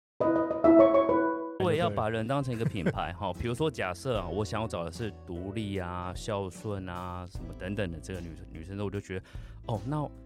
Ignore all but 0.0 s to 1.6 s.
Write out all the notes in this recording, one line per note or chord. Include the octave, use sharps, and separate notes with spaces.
E4 B4 D#5
D#5
D#5
E4 E5
C#5 C#6
C#5 C#6
E4 B4